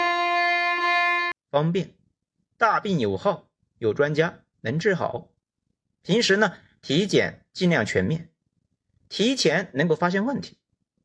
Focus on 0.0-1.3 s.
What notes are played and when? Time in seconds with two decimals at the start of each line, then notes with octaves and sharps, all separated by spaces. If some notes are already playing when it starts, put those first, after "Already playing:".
Already playing: F4
0.80 F4